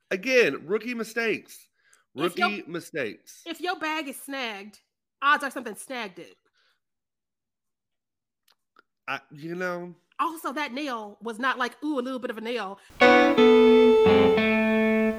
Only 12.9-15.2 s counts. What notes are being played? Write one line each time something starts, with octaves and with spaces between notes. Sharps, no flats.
B3 D4 E4 C#5
B3 A4
F#2 G#3 C4
A3